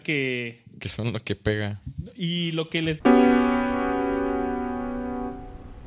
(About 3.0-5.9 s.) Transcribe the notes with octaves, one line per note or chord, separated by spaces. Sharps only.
B3 C#4 F#4 G4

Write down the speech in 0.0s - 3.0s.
que. Que son lo que pega. Y lo que les